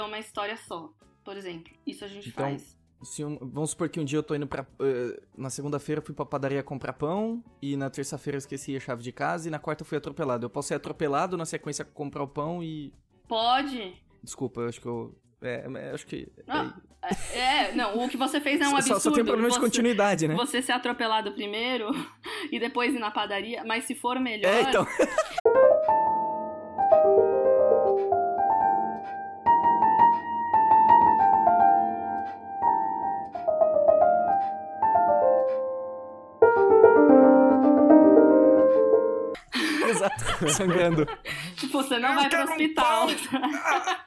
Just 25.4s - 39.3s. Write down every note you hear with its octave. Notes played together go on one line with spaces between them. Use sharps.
A#4
C5
D5
D#5
A5
A5
G5
D#5
G4
A#4
C5
C5
D5
A#4
G4
F5
G5
A5
G5
A#5
A#5
A5
A#5
A5
A5
A#5
A#5
A5
G5
A5
F5
G5
A#5
A5
G5
F5
D#5
D#5
D5
D#5
F5
G5
A5
F5
D5
C5
A#4
G4
A4
A#4
D4
C4
D4
C4
D4
D4
D#4
G4
A#4
C5
C5
C5
A4
A#4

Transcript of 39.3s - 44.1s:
Exato, sangrando. você não Eu vai pro quero um hospital.